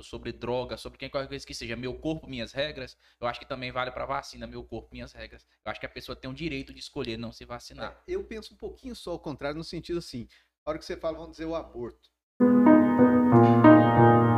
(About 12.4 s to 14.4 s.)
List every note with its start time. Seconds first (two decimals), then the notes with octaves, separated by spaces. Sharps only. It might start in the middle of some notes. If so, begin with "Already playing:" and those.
Already playing: G#3 B3
12.66 D#4
12.99 B3
13.32 A#2
13.64 D#4
13.97 A#2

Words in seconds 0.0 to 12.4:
sobre droga, sobre qualquer coisa que seja, meu corpo, minhas regras, eu acho que também vale para vacina, meu corpo, minhas regras. Eu acho que a pessoa tem o direito de escolher não se vacinar. eu penso um pouquinho só ao contrário, no sentido assim, a hora que você fala, vamos dizer, o aborto.